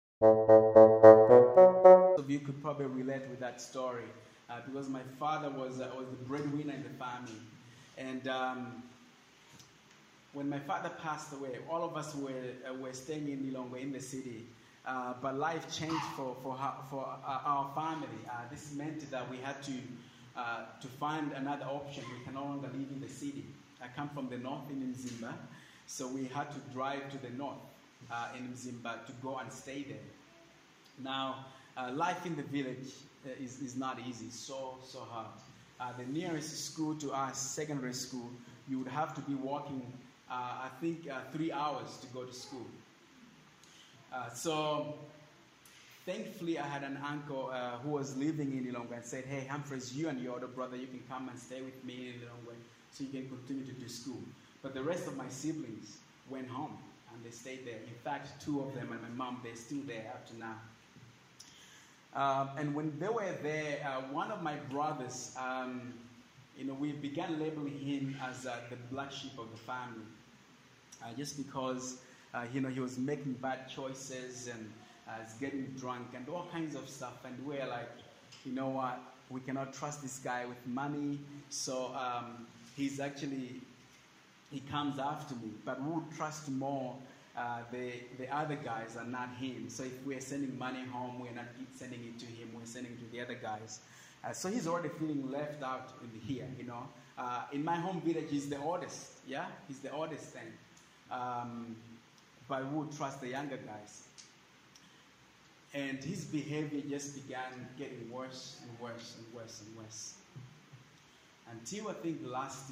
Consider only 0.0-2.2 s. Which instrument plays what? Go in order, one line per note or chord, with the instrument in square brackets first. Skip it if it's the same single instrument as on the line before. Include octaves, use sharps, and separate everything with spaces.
[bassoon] A2
A2
A2
A2
B2
F#3
F#3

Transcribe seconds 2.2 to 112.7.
of you could probably relate with that story uh, because my father was, uh, was the breadwinner in the family. And um, when my father passed away, all of us were, uh, were staying in Lilongwe in the city. Uh, but life changed for, for, her, for uh, our family. Uh, this meant that we had to, to find another option. We can no longer live in the city. I come from the north in Mzimba, so we had to drive to the north uh, in Mzimba to go and stay there. Now, uh, life in the village uh, is, is not easy, so, so hard. Uh, the nearest school to us, secondary school, you would have to be walking, uh, I think, uh, three hours to go to school. Uh, so, thankfully, I had an uncle uh, who was living in Lilongwe and said, Hey, Humphreys, you and your older brother, you can come and stay with me in Lilongwe so you can continue to do school. But the rest of my siblings went home and they stayed there. In fact, two of them and my mom, they're still there up to now. Um, and when they were there, uh, one of my brothers, um, you know, we began labeling him as uh, the black sheep of the family, uh, just because, uh, you know, he was making bad choices and uh, getting drunk and all kinds of stuff. And we're like, you know what? We cannot trust this guy with money. So um, he's actually he comes after me, but we would trust more uh, the, the other guys and not him. So if we're sending money home, we're not sending it to him, we're sending it to the other guys. Uh, so he's already feeling left out in here, you know. Uh, in my home village, he's the oldest, yeah? He's the oldest thing. Um, but we would trust the younger guys. And his behavior just began getting worse and worse and worse and worse. Until I think last